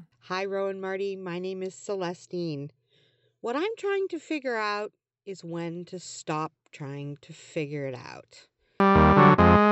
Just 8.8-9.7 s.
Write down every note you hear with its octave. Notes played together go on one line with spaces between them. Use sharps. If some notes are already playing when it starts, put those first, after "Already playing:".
Already playing: G3
D#2
D3 F#3
F2 G#3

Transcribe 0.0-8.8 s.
Celestine! Hi, Rowan Marty. My name is Celestine. What I'm trying to figure out is when to stop trying to figure it out.